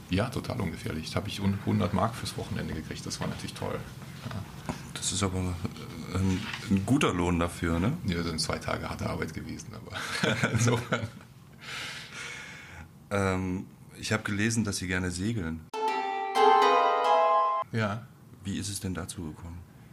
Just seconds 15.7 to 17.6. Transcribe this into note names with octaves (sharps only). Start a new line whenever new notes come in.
A4
G4
G#4 A4 G5 C6
B4 D#5 F5 B5
E5 G#5 C6